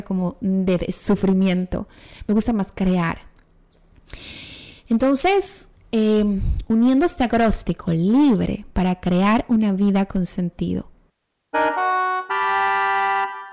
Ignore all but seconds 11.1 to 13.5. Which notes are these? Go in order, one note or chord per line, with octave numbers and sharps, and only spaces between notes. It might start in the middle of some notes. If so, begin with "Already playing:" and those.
D4 D#4 A#4 D#5 G#5 F#6
F#4 F#5
G4 G5 A5 B5 F6